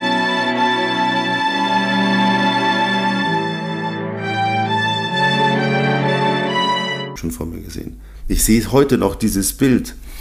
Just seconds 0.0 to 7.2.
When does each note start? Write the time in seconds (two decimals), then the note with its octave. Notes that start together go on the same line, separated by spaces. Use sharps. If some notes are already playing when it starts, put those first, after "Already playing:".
Already playing: B2 F#3 C#4 E4 A5
0.56 A5
1.48 B2 G3 C#4 E4
3.30 A2 E3 G3
4.22 G5
4.67 A5
5.12 C#3 F#3 A3 D4 A5
5.58 G5
6.04 A5
6.49 B5